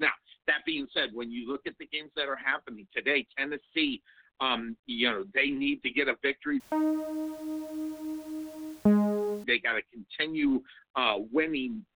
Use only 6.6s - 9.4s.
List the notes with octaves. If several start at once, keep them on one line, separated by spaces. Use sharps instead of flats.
D#4
G#3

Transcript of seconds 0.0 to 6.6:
Now, that being said, when you look at the games that are happening today, Tennessee, um, you know, they need to get a victory.